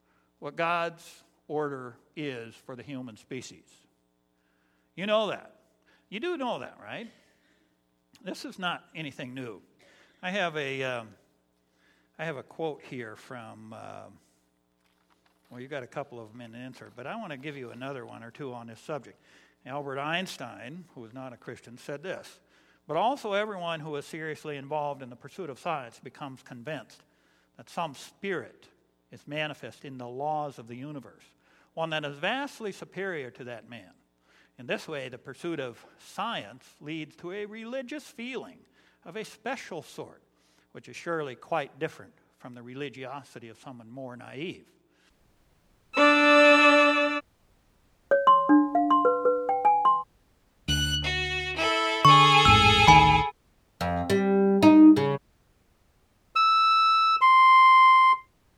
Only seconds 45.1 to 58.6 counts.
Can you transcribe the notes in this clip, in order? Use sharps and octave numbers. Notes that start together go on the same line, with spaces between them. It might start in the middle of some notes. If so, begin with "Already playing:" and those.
D4 D5 E6
C#5
C6
D4
F5
C6
B4
B4
G5
G#5
C6
D2 F#6
F#4
E4 A4
D3 G#4 A4 C#6
A1 F2 G#2 E6
A1 D2 D#3 G#5 B5
F2
G3
D#4
C#3
E6
C6